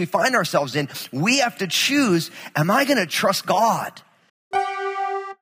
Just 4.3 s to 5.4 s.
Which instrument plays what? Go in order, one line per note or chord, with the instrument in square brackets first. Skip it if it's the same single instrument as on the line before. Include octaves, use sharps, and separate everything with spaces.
[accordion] G4 [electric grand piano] F#5 G5